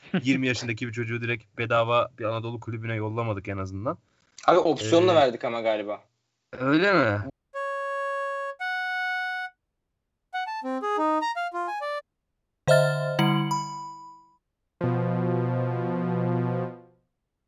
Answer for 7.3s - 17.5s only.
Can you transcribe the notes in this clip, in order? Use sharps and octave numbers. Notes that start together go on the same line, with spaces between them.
C#5
F#5
F#5
A5
C4
G#4
D#4
A#5
F5
F4
G#5
D5
D3 C5 D#5 E5 F6 A6
D3 G3 E4 C#7 F#7
B5
B2 F3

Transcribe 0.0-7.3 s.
20 yaşındaki bir çocuğu direkt bedava bir Anadolu kulübüne yollamadık en azından. Abi opsiyonla Ee, verdik ama galiba. Öyle mi?